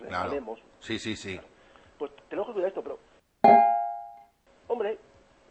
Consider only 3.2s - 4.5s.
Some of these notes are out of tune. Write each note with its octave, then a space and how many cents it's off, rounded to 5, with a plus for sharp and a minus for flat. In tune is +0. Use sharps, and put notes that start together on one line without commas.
F5 +0 G#5 -40